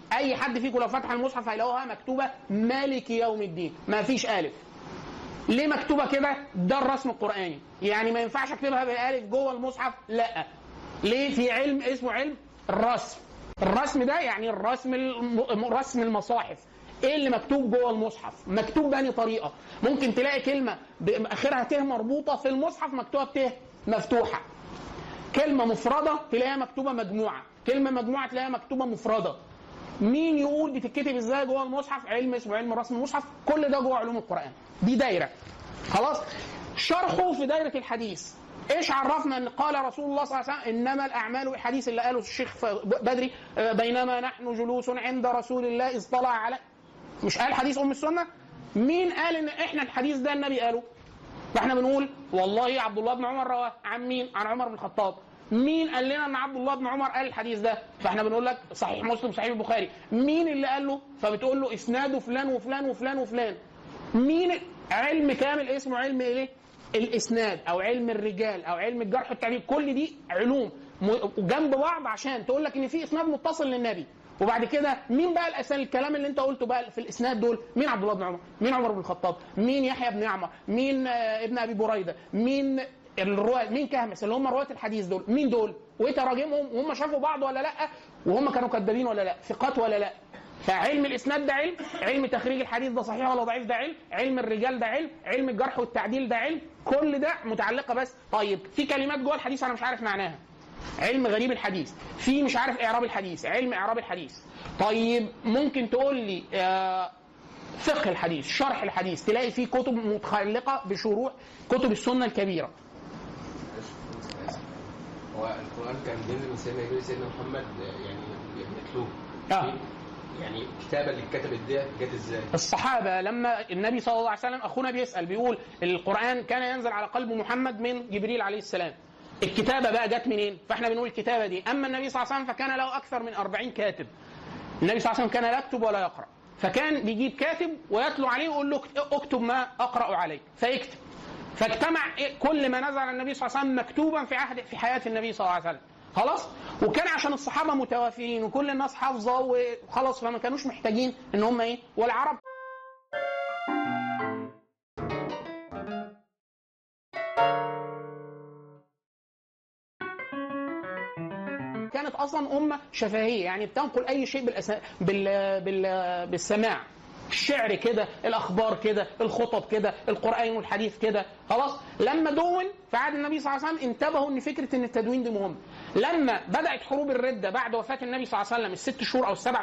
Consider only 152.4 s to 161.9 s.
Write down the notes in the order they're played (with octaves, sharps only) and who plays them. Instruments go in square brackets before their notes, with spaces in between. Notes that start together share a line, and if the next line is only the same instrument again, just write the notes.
[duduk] C5
[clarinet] C#5 [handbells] D5 [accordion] F5 [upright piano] G6
[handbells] D6
[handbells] C4 D4 F4 [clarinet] G5
[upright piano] B2
[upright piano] A2 C3 [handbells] C6 F6 B6
[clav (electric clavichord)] A1 D#2 C#3 E3
D3 F#3 D#4 F#4 G#4
B4 C5 D5 A#5
E4
F2 G3
G#3 F5
[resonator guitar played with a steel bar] F#4 E5
D3 F#3 A#4 C#5 F5 A#5
[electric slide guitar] F#4
C5
C#4
C#4
E4
F#3
B4
E3
G3
C#4
C3
A3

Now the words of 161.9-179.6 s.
كانت أصلا أمة شفهية يعني بتنقل أي شيء بالأسا... بال... بال... بالسماع. الشعر كده الأخبار كده الخطب كده القرآن والحديث كده. خلاص؟ لما دون في عهد النبي صلى الله عليه وسلم انتبهوا إن فكرة إن التدوين دي مهم. لما بدأت حروب الردة بعد وفاة النبي صلى الله عليه وسلم الست شهور أو السبع